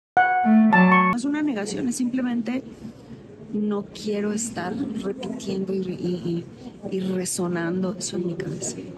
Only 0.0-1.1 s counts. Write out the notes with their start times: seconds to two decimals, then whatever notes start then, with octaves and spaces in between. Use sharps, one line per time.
0.17 F#5
0.44 A3
0.73 F#3 A5
0.92 C#6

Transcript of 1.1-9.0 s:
es una negación, es simplemente no quiero estar repitiendo y, resonando eso en mi cabeza.